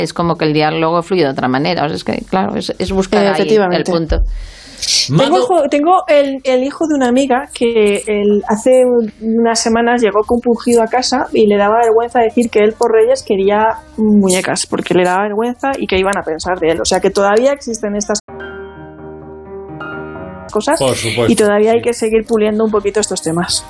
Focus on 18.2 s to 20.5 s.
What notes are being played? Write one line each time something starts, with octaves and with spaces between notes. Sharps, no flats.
D#2
F6 G6
G3
D#3
D#2
D#2
G3
D#3
D#6 F6
D#2
F#2